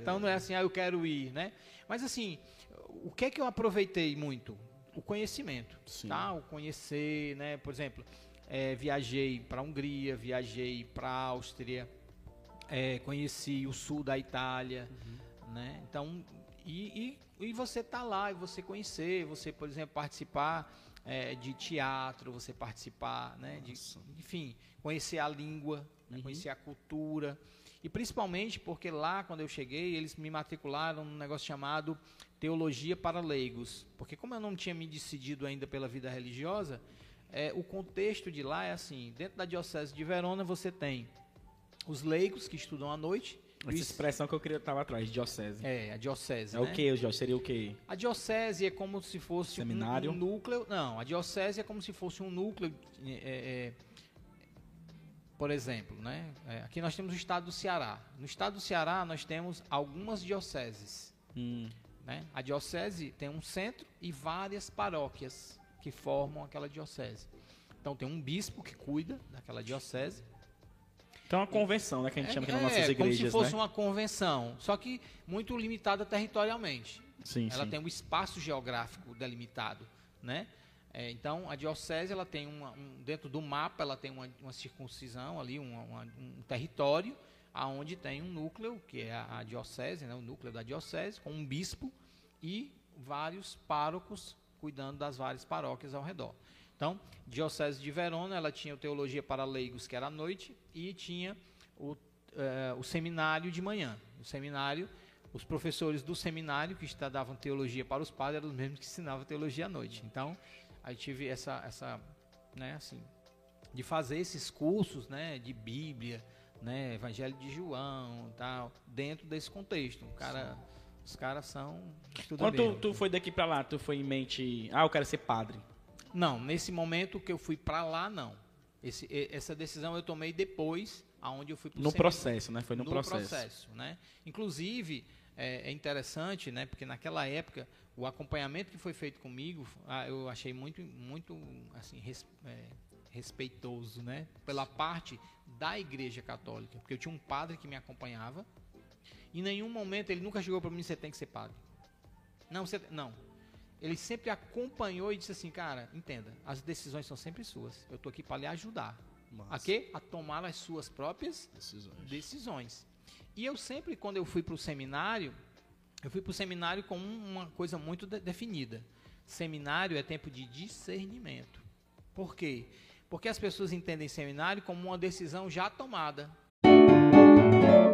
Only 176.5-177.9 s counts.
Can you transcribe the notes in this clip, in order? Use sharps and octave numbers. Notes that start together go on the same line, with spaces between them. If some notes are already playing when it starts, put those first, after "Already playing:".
A3 D4 F4 F#4
D3 F4
G#3 D4 F4 F#4
A2 F#4
F#4
F#3 A3 C#4 F4
D5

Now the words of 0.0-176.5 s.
Então não é assim, ah, eu quero ir, né? Mas assim, o que é que eu aproveitei muito? O conhecimento, Sim. tá? O conhecer, né? Por exemplo, eh, viajei para a Hungria, viajei para a Áustria, eh, conheci o sul da Itália, Uhum. né? Então, e, e, e você tá lá, e você conhecer, você, por exemplo, participar eh, de teatro, você participar, né? De, enfim, conhecer a língua, né, Uhum. conhecer a cultura. E principalmente porque lá, quando eu cheguei, eles me matricularam num negócio chamado Teologia para Leigos. Porque como eu não tinha me decidido ainda pela vida religiosa, eh, o contexto de lá é assim, dentro da Diocese de Verona você tem os leigos que estudam à noite. Essa expressão que eu queria estar atrás, diocese. É, É, a diocese, o né? que, Jorge? Seria o quê? A diocese é como se fosse um- Seminário? Um, núcleo. Não, a diocese é como se fosse um núcleo. é, é, por exemplo, né? É, aqui nós temos o estado do Ceará. No estado do Ceará nós temos algumas dioceses. Hum, Né? A diocese tem um centro e várias paróquias que formam aquela diocese. Então tem um bispo que cuida daquela diocese. Então é uma convenção, né? Que a gente chama aqui nas nossas é, como igrejas, se fosse né? uma convenção, só que muito limitada territorialmente. Sim, ela sim. tem um espaço geográfico delimitado, né? É, então a diocese ela tem uma, um, dentro do mapa ela tem uma, uma circuncisão ali, uma- uma- um território aonde tem um núcleo que é a, a diocese, né? O núcleo da diocese com um bispo e vários párocos cuidando das várias paróquias ao redor. Então, diocese de Verona ela tinha o teologia para leigos que era à noite e tinha o, eh, o seminário de manhã. O seminário os professores do seminário que estudavam teologia para os padres eram os mesmos que ensinavam teologia à noite. Então, aí tive essa, essa né, assim, de fazer esses cursos, né, de Bíblia, né, Evangelho de João, tal, dentro desse contexto. O cara, os caras são Quando tu, tu foi daqui pra lá, tu foi em mente, ah, eu quero ser padre. Não, nesse momento que eu fui para lá, não. Esse, essa decisão eu tomei depois, aonde eu fui pro No processo, né? Foi no, no processo. né? Inclusive é, é interessante, né? Porque naquela época o acompanhamento que foi feito comigo, ah, eu achei muito, muito assim res- é, respeitoso, né? Pela parte da Igreja Católica, porque eu tinha um padre que me acompanhava. Em nenhum momento ele nunca chegou para mim você tem que ser padre. Não, você não. Ele sempre acompanhou e disse assim, cara, entenda, as decisões são sempre suas. Eu tô aqui para lhe ajudar. Massa. A quê? A tomar as suas próprias Decisões. decisões. E eu sempre, quando eu fui para o seminário, eu fui para o seminário com um- uma coisa muito de- definida. Seminário é tempo de discernimento. Por quê? Porque as pessoas entendem seminário como uma decisão já tomada.